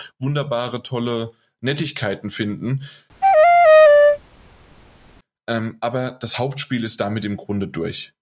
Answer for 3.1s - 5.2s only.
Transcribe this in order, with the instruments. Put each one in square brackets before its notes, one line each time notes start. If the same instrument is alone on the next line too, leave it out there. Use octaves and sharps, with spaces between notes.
[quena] G5
D#5
F5
D#5
D5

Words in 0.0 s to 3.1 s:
wunderbare, tolle Nettigkeiten finden.